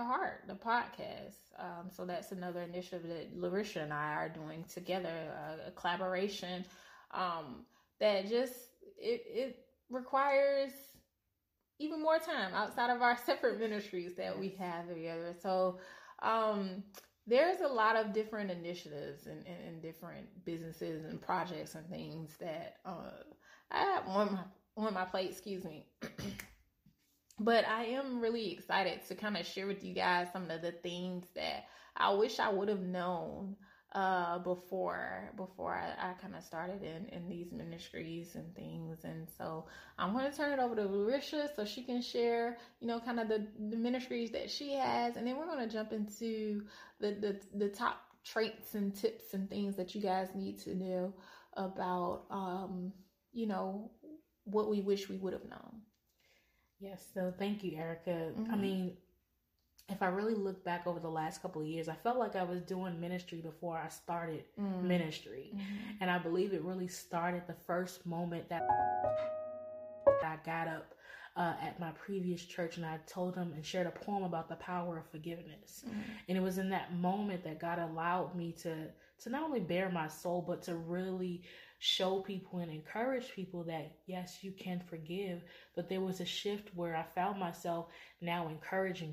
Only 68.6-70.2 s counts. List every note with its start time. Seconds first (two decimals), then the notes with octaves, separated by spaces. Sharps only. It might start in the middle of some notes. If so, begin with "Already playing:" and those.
Already playing: F#4 D#5 F#5
68.69 G#5
68.79 F#5
69.04 D#5
70.07 C#5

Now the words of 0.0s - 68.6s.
Heart, the podcast. Um, so that's another initiative that Larisha and I are doing together, a, a collaboration um, that just it it requires even more time outside of our separate ministries that we have together. So um, there's a lot of different initiatives and, and, and, different businesses and projects and things that uh, I have on my on my plate. Excuse me. but I am really excited to kind of share with you guys some of the things that I wish I would have known uh, before before I, I kind of started in in these ministries and things. And so I'm going to turn it over to Larisha so she can share, you know, kind of the, the ministries that she has, and then we're going to jump into the, the the top traits and tips and things that you guys need to know about, um, you know, what we wish we would have known. Yes, so thank you, Erica. Mm-hmm. I mean, if I really look back over the last couple of years, I felt like I was doing ministry before I started mm-hmm. ministry. Mm-hmm. And I believe it really started the first moment that